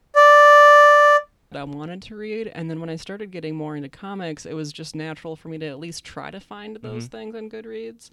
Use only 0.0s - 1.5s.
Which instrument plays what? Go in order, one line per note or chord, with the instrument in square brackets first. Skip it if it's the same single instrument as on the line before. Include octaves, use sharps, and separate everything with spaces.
[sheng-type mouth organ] D5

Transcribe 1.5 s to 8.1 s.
that I wanted to read. And then when I started getting more into comics, it was just natural for me to at least try to find those Mm-hmm. things on Goodreads.